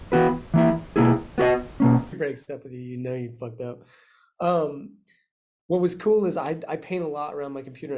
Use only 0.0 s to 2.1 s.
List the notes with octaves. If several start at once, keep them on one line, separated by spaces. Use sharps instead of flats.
E3 B3 F#4 B4
E3 A#3 E4
B2 A#3 E4 G#4
B3 F#4 B4 D#5
B2 A#3 C#4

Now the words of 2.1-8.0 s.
breaks up with you, you know you fucked up. Um, what was cool is I I paint a lot around my computer